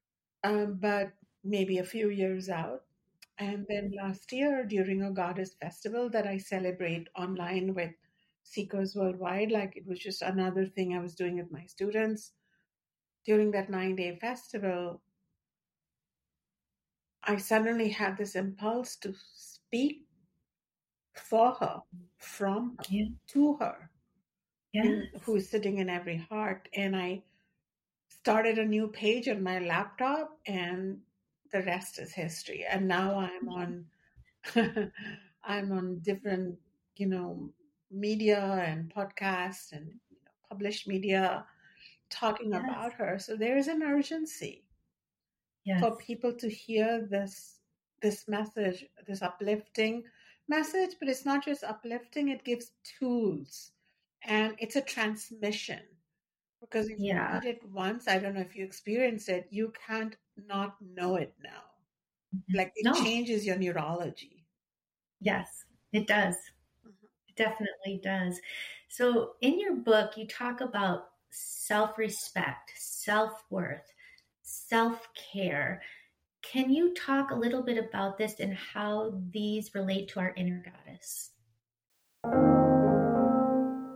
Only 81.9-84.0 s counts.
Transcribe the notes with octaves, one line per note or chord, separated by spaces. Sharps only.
A#3
F2 D#3 C4
G#3
A#3
C4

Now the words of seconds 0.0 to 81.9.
um, but maybe a few years out. And then last year, during a goddess festival that I celebrate online with Seekers Worldwide, like it was just another thing I was doing with my students. During that nine day festival, I suddenly had this impulse to speak for her, from her, Yeah. to her, Yeah. who is sitting in every heart. And I started a new page on my laptop, and the rest is history. And now I'm mm-hmm. on, I'm on different, you know, media and podcasts and you know, published media talking Yes. about her. So there is an urgency Yes. for people to hear this this message, this uplifting message, but it's not just uplifting, it gives tools and it's a transmission. Because if Yeah. you read it once, I don't know if you experience it, you can't not know it now. Like it No. changes your neurology. Yes, it does. Mhm. It definitely does. So, in your book, you talk about self respect, self worth, self care. Can you talk a little bit about this and how these relate to our inner goddess?